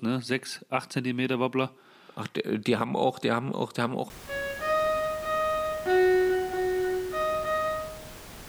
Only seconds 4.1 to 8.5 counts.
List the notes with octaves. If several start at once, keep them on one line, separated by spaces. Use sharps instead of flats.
C#5
D#5
D#5
F#4
F#4
D#5
D#5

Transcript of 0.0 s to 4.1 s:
ne? 6, 8 cm Wobbler. Ach, die, die haben auch, die haben auch, die haben auch